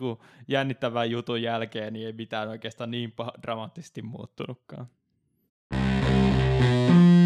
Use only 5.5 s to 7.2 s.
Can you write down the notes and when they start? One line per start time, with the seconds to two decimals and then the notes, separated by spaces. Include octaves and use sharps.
5.72 C2
6.02 C2
6.31 C2
6.60 B2
6.89 F3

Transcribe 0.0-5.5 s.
kuin jännittävän jutun jälkeen niin ei mitään oikeastaan niin dramaattisesti muuttunutkaan.